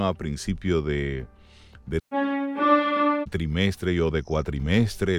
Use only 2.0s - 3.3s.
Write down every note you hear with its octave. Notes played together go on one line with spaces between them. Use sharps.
C#4
D4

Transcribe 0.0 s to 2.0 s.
a principio de, de